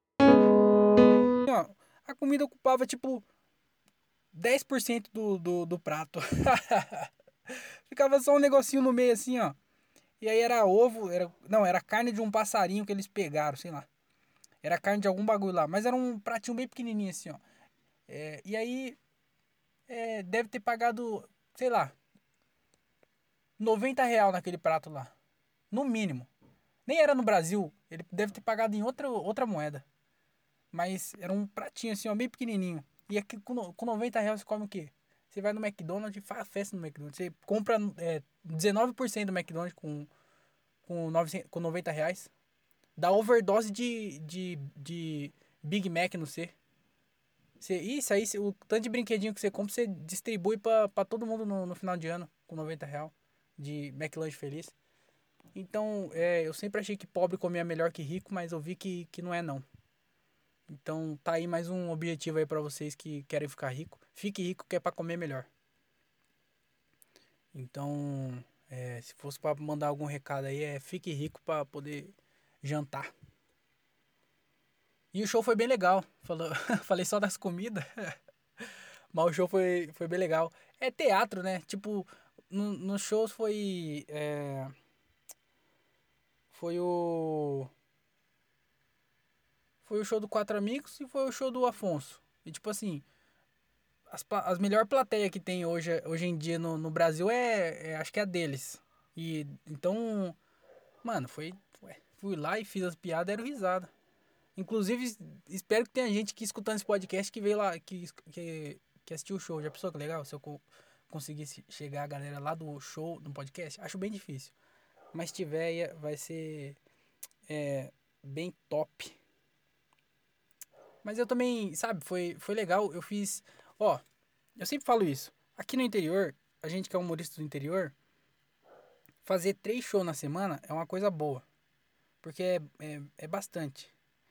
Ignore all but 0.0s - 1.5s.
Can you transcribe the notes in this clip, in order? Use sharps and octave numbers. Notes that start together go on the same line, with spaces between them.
C#4
G#3 B3
B3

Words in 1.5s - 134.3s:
ó, a comida ocupava tipo 10% do, do, do prato. Ficava só um negocinho no meio assim, ó. E aí era ovo, era, não, era carne de um passarinho que eles pegaram, sei lá. Era carne de algum bagulho lá, mas era um pratinho bem pequenininho assim, ó. É, e aí é, deve ter pagado, sei lá, 90 real naquele prato lá. No mínimo. Nem era no Brasil, ele deve ter pagado em outra, outra moeda. Mas era um pratinho assim, ó, bem pequenininho. E aqui com, com 90 reais você come o quê? Você vai no McDonald's e faz festa no McDonald's. Você compra é, 19% do McDonald's com, com, 900, com 90 reais. Dá overdose de, de, de Big Mac no C. Você, isso aí, o tanto de brinquedinho que você compra, você distribui para todo mundo no, no final de ano com 90 reais de McLanche feliz. Então, é, eu sempre achei que pobre comia melhor que rico, mas eu vi que, que não é não. Então, tá aí mais um objetivo aí para vocês que querem ficar rico. Fique rico que é para comer melhor. Então, é, se fosse para mandar algum recado aí, é fique rico para poder jantar. E o show foi bem legal. Falou, falei só das comidas. Mas o show foi, foi bem legal. É teatro, né? Tipo, no, nos shows foi. É, foi o. Foi o show do Quatro Amigos e foi o show do Afonso. E tipo assim. As, as melhor plateia que tem hoje, hoje em dia no, no Brasil é, é Acho que é a deles. E então. Mano, foi. Ué, fui lá e fiz as piadas era risada. Inclusive, espero que tenha gente que escutando esse podcast que veio lá, que, que, que assistiu o show. Já pensou que legal se eu conseguisse chegar a galera lá do show, no podcast? Acho bem difícil. Mas se tiver, vai ser é, bem top. Mas eu também, sabe, foi, foi legal. Eu fiz. Ó, eu sempre falo isso. Aqui no interior, a gente que é humorista do interior, fazer três shows na semana é uma coisa boa. Porque é, é, é bastante